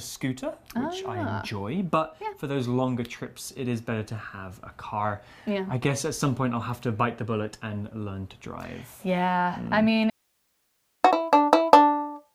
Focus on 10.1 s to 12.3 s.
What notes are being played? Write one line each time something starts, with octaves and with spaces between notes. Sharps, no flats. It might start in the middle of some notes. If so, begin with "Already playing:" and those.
F#4
E4
D4
E4
D4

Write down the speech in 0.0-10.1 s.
a scooter, which Ah. I enjoy, but Yeah. for those longer trips, it is better to have a car. Yeah. I guess at some point I'll have to bite the bullet and learn to drive. Yeah, Mm. I mean,